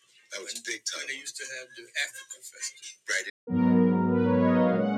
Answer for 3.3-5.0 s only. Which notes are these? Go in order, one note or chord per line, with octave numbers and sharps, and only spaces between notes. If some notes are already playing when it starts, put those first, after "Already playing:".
G#2 F#3 B3 A#4
B4
C#5
D#5
F5
A#2 G#3 C#4 F#5